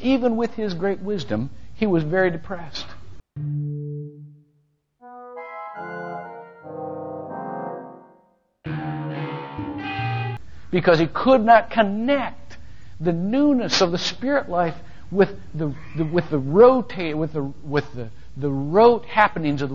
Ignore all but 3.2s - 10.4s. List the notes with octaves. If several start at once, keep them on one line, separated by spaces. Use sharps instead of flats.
D3
B3
E5 G#5 B5 C6
F2 D3 G#3 F5 F#6
A#4
G2 C3 D#3
C#3 E3 F#3 G#3 A#3 C4
D#2 D3 D#3
C#2 C#3
G#2 D4
G4 G#4
A#2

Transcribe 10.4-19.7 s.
because he could not connect the newness of the spirit life with the, the with the rotate with the with the the rote happenings of the